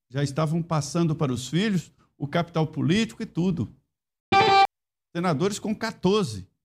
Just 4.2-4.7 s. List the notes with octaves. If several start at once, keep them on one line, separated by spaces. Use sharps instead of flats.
G4
A4
G4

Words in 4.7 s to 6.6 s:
Senadores com 14